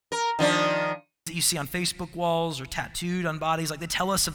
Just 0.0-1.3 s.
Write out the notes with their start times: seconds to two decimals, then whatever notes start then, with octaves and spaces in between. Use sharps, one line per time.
0.12 A#4
0.39 D#3 F3 D4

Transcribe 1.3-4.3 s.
that you see on Facebook walls or tattooed on bodies, like they tell us of